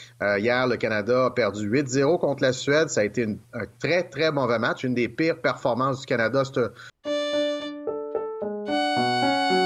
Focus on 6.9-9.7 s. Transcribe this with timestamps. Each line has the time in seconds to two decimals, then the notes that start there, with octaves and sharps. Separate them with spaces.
7.05 D4 D5
7.33 D4
7.60 D4
7.87 A4
8.15 A4
8.42 G#3
8.68 D4 F#5
8.96 B2
9.22 C#4
9.50 F#3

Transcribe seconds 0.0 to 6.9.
Euh, hier, le Canada a perdu 8-0 contre la Suède. Ça a été un très, très mauvais match une des pires performances du Canada, ce